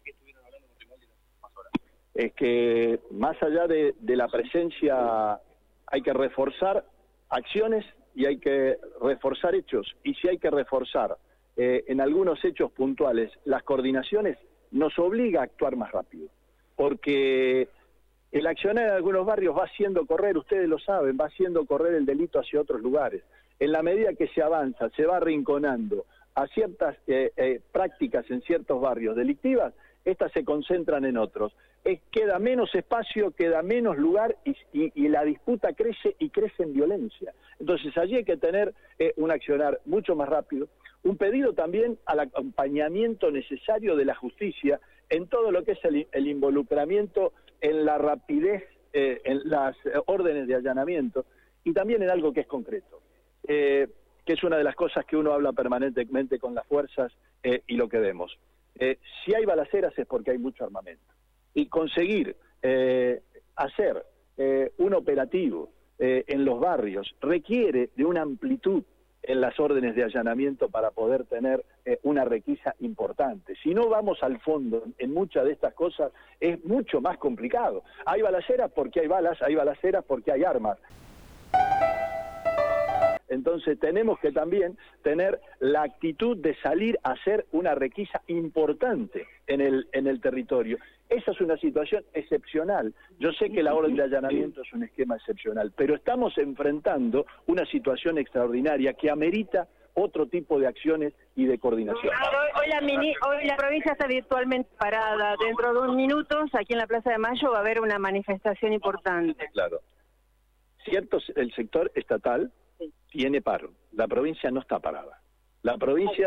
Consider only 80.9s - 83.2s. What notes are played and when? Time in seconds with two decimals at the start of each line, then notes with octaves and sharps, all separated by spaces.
81.54 F#5
81.59 G5
81.71 G5
81.81 E5
82.45 E5
82.58 D5
82.69 E5
82.88 G5
82.94 F#5
83.02 E5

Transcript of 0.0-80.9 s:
¿Qué estuvieron hablando con Tribunal de las últimas horas? Es que más allá de, de la presencia, hay que reforzar acciones y hay que reforzar hechos. Y si hay que reforzar eh, en algunos hechos puntuales las coordinaciones, nos obliga a actuar más rápido. Porque el accionar en algunos barrios va haciendo correr, ustedes lo saben, va haciendo correr el delito hacia otros lugares. En la medida que se avanza, se va arrinconando a ciertas eh, eh, prácticas en ciertos barrios delictivas, estas se concentran en otros. Es, queda menos espacio, queda menos lugar y, la disputa crece y crece en violencia. Entonces allí hay que tener eh, un accionar mucho más rápido, un pedido también al acompañamiento necesario de la justicia en todo lo que es el, involucramiento en la rapidez, eh, en las órdenes de allanamiento y también en algo que es concreto, eh, que es una de las cosas que uno habla permanentemente con las fuerzas eh, y lo que vemos. si hay balaceras es porque hay mucho armamento. Y conseguir hacer un operativo en los barrios requiere de una amplitud en las órdenes de allanamiento para poder tener eh, una requisa importante. Si no vamos al fondo en muchas de estas cosas, es mucho más complicado. Hay balaceras porque hay balas, hay balaceras porque hay armas.